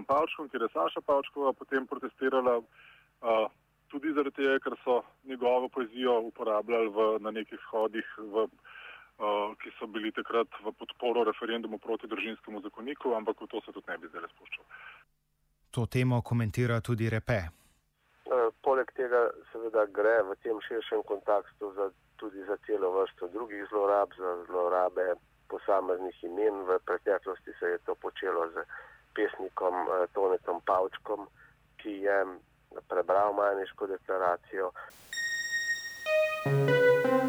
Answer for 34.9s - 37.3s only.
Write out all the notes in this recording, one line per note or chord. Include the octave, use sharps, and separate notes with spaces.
A#6
D#5
C#3
B4
C4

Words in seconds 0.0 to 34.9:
Pavčkom, ker je Saša Pavčkova potem protestirala uh, tudi zaradi tega, ker so njegovo poezijo uporabljali v, na nekih shodih, v, uh, ki so bili takrat v podporo referendumu proti družinskemu zakoniku, ampak v to se tudi ne bi zdaj spuščal. To temo komentira tudi Repe. Tega seveda gre v tem širšem kontekstu tudi za celo vrsto drugih zlorab, za zlorabe posameznih imen. V preteklosti se je to počelo z pesnikom eh, Tonetom Pavčkom, ki je prebral Majniško deklaracijo.